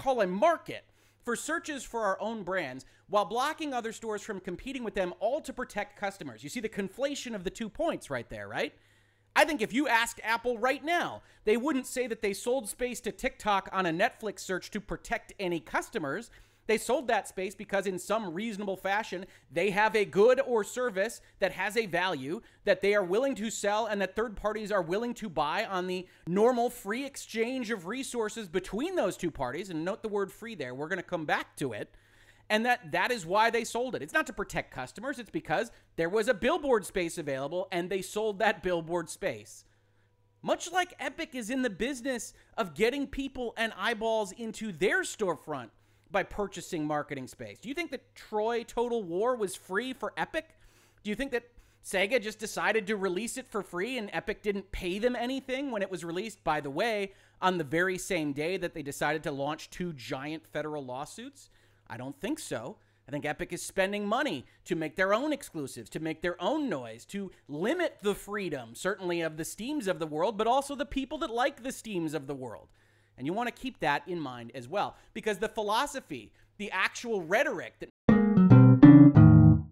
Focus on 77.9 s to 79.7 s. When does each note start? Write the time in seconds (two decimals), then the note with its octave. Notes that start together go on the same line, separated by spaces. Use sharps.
78.09 G#3 A#3
78.37 F#3
78.50 B2 G3 C4
78.83 C#3 E3 C#4 D4
79.15 E2 A2 D#3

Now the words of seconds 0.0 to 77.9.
call a market, for searches for our own brands while blocking other stores from competing with them, all to protect customers. You see the conflation of the two points right there, right? I think if you asked Apple right now, they wouldn't say that they sold space to TikTok on a Netflix search to protect any customers. They sold that space because, in some reasonable fashion, they have a good or service that has a value that they are willing to sell and that third parties are willing to buy on the normal free exchange of resources between those two parties. And note the word free there. We're going to come back to it and that that is why they sold it. It's not to protect customers, it's because there was a billboard space available and they sold that billboard space. Much like Epic is in the business of getting people and eyeballs into their storefront by purchasing marketing space. Do you think that Troy Total War was free for Epic? Do you think that Sega just decided to release it for free and Epic didn't pay them anything when it was released, by the way, on the very same day that they decided to launch two giant federal lawsuits? I don't think so. I think Epic is spending money to make their own exclusives, to make their own noise, to limit the freedom, certainly of the Steams of the world, but also the people that like the Steams of the world. And you want to keep that in mind as well, because the philosophy, the actual rhetoric that